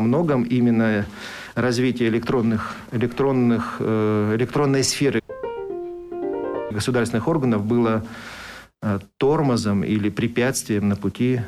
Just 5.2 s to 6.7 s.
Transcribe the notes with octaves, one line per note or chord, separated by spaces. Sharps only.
C5
A#4
G4
F4
F4
D4 G4
F4 A#4
G4 C5
A#4 D5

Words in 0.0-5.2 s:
многом именно развитие электронных, электронных, электронной сферы